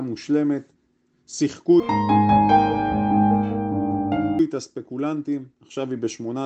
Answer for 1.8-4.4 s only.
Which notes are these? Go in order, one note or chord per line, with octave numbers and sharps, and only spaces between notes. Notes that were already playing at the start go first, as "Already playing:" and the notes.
Already playing: A#3 C6
G#2 A#5
G#2 G#5
G#1 G#5
A#3 G5
A#3
G#1
G#2
A#3
A#3
G2
G2
D#3 F5